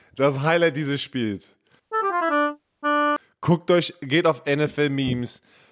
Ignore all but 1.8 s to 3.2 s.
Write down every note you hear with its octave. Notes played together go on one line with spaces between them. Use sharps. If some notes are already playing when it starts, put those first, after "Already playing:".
A4
G4
F4
E4
D4
D4